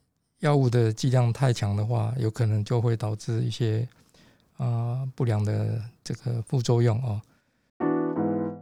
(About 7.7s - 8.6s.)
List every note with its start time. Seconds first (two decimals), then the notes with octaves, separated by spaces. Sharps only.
7.80 E3 B3 D4 F#4
8.16 G#2 E3 B3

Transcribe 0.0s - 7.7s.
药物的剂量太强的话，有可能就会导致一些啊、不良的这个副作用哦。